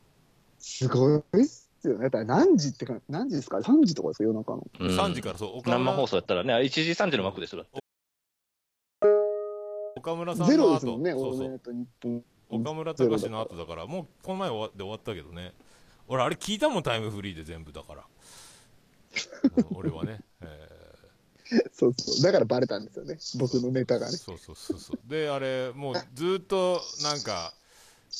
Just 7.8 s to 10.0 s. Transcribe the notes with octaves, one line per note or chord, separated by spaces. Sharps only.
G#4 D#5